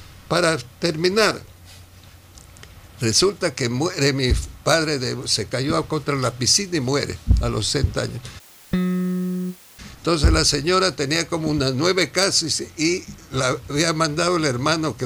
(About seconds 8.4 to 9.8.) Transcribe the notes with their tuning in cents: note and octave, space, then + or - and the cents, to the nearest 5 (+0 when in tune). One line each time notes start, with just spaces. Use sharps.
F#3 -30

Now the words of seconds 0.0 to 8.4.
Para terminar, resulta que muere mi padre, de- se cayó contra la piscina y muere a los 60 años.